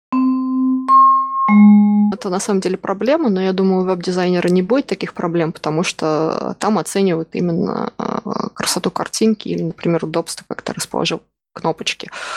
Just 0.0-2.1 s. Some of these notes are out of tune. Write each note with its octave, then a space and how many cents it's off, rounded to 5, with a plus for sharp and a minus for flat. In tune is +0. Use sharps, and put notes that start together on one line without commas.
C4 -15
C6 +45
G#3 -5